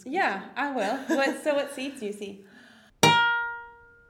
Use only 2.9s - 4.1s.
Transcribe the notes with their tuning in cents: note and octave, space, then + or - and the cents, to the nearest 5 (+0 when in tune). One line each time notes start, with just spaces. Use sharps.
A#4 +20